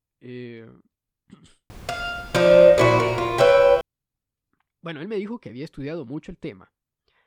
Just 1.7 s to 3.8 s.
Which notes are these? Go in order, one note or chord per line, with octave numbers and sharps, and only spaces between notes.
F5
F3 D4 D#4
A#2 E4 F#4
A#4
F4
B4 C#5 E5 G5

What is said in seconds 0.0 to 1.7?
eh,